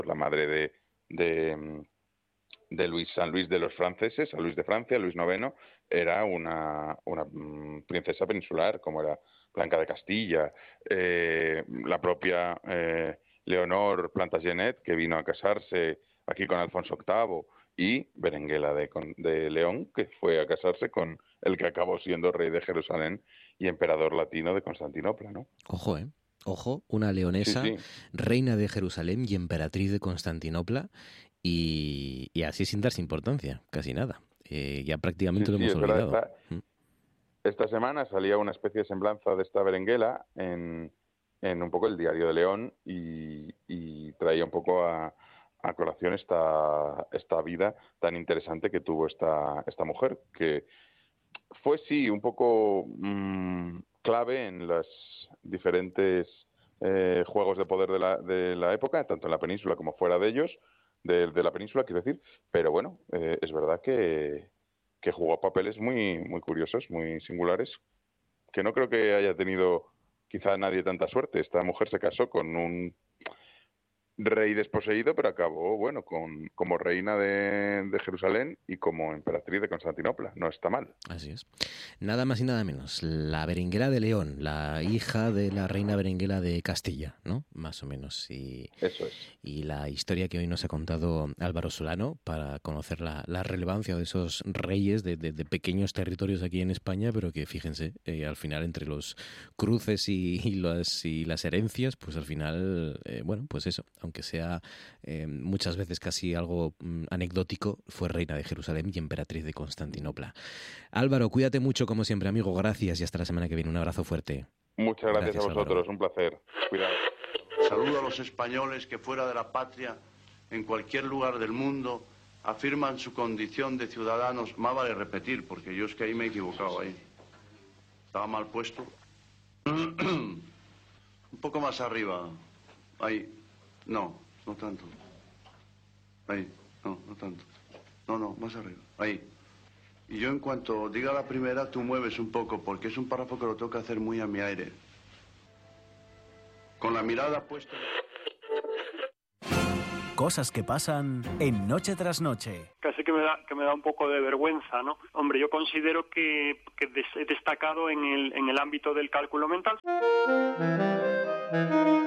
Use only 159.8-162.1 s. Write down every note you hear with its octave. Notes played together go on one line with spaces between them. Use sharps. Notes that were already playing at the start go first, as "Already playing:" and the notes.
F4
A#4
C4
E3
G3
C5
D#5
E3
D#4
D#4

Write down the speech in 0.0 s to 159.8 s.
La madre de, de, mm, Luis San Luis de los franceses, San Luis de Francia, Luis IX, era una, una mm, princesa peninsular, como era Blanca de Castilla. Eh, la propia eh, Leonor Plantagenet, que vino a casarse aquí con Alfonso VIII, y Berenguela de, de León, que fue a casarse con el que acabó siendo rey de Jerusalén y emperador latino de Constantinopla, ¿no? Ojo, ¿eh? Ojo, una leonesa, reina de Jerusalén y emperatriz de Constantinopla, y, así sin darse importancia, casi nada. Eh, ya prácticamente lo hemos olvidado. Mm. esta, semana salía una especie de semblanza de esta berenguela en, en un poco el diario de León y, traía un poco a, a, colación esta, esta vida tan interesante que tuvo esta, esta mujer, que fue sí un poco mm, clave en los diferentes eh, juegos de poder de la, de la época, tanto en la península como fuera de ellos, de, la península, quiero decir, pero bueno, eh, es verdad que, que jugó papeles muy, muy curiosos, muy singulares, que no creo que haya tenido quizá nadie tanta suerte. Esta mujer se casó con un rey desposeído, pero acabó, bueno, con, como reina de, Jerusalén y como emperatriz de Constantinopla. No está mal. Así es. Nada más y nada menos. La Berenguela de León, la hija de la reina Berenguela de Castilla, ¿no? Más o menos. Y, Eso es. Y la historia que hoy nos ha contado Álvaro Solano para conocer la, relevancia de esos reyes de, pequeños territorios aquí en España, pero que fíjense, eh, al final entre los cruces y, las, y las herencias, pues al final, eh, bueno, pues eso aunque sea eh, muchas veces casi algo mm, anecdótico, fue reina de Jerusalén y emperatriz de Constantinopla. Álvaro, cuídate mucho como siempre, amigo. Gracias y hasta la semana que viene. Un abrazo fuerte. Muchas gracias, a vosotros, un placer. Cuidado. Saludo a los españoles que fuera de la patria, en cualquier lugar del mundo, afirman su condición de ciudadanos. Más vale repetir, porque yo es que ahí me he equivocado ahí. Estaba mal puesto. un poco más arriba. Ahí. No, no tanto. Ahí, no, no tanto. No, no, más arriba. Ahí. Y yo en cuanto diga la primera, tú mueves un poco, porque es un párrafo que lo toca hacer muy a mi aire. Con la mirada puesta... Cosas que pasan en Noche tras Noche. Casi que me da, que me da un poco de vergüenza, ¿no? Hombre, yo considero que, que he destacado en el, en el ámbito del cálculo mental,